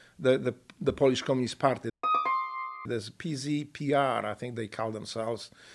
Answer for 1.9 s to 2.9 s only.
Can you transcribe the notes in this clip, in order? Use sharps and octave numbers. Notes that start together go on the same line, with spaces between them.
D#6
D6
C6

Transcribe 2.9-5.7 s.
There's PZPR, I think they call themselves.